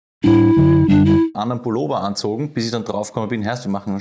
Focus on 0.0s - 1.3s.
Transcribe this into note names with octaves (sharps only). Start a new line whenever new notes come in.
A2 G3 D4 E4
F#2 D3 F#3
F#2 D3 G3 D4
E4